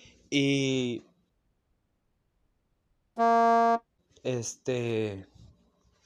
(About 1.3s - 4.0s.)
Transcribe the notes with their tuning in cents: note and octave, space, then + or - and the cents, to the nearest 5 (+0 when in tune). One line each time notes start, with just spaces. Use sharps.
A#3 -15